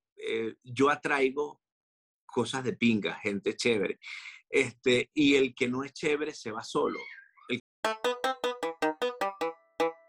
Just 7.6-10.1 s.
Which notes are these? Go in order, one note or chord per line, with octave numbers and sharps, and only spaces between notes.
A3
B3
C4
B3
E3
D#3
B3
G3
E3
E3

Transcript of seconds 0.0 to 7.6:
eh, yo atraigo cosas de pinga, gente chévere. Este, y el que no es chévere se va solo. El